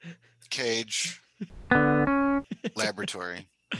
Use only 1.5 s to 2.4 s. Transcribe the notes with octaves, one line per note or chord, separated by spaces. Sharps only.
D3 B3
C#4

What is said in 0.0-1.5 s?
cage,